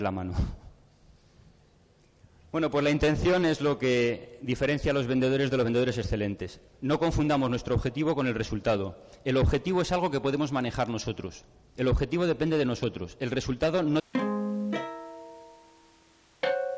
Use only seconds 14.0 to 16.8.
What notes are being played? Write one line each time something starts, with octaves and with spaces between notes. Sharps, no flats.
G#3 C4
E4 A#4 E5
C5 C#5 F#5